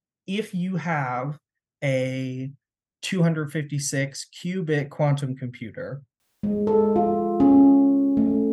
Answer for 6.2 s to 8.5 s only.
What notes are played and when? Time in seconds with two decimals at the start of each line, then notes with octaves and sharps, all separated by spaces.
6.43 G#3
6.67 A4
6.96 F4
7.40 C#4
8.17 A3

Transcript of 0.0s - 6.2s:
if you have a 256 qubit quantum computer,